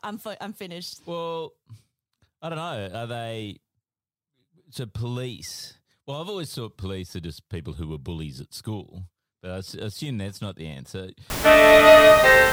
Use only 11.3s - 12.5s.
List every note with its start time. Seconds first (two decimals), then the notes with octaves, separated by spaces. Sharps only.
11.44 A3 D4 D#5
12.24 G4 A4 C5 A#6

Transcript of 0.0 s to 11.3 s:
I'm, fi- I'm finished. Well, I don't know. Are they so police? Well, I've always thought police are just people who were bullies at school, but I s- assume that's not the answer.